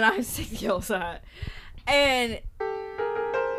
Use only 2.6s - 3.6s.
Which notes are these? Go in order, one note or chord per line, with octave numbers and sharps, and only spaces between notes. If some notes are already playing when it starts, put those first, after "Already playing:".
Already playing: G4 A4
G#4 A#4
G#4 A#4
A#4 C5